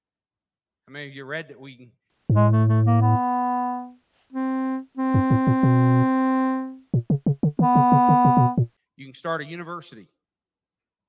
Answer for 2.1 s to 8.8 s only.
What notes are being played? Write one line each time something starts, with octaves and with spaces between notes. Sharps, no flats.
G#2
A2 G#3
A3
A3
A#3
B3
C4
C4
G2
A2
A#2
B2
A#2
C#3
C#3
D3
D#3 B3
C#3
C#3
D3
C3
C3
B2
A#2